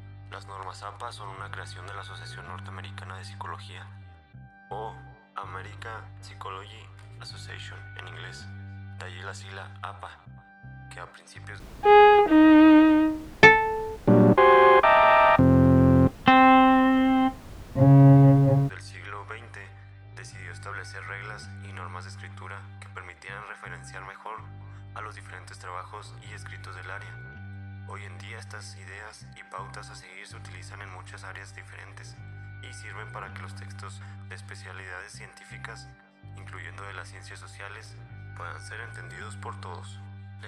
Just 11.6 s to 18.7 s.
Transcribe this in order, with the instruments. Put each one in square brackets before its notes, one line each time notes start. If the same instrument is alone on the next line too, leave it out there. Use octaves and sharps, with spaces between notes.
[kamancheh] G#4
D#4
[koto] A4
[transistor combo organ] A#2 F#3 G3 D4
F#4 G4 C5 G#5 C6
D#5 E5 G5 A5 A#5 D6
F2 C3 C4
[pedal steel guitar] C4
[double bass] C#3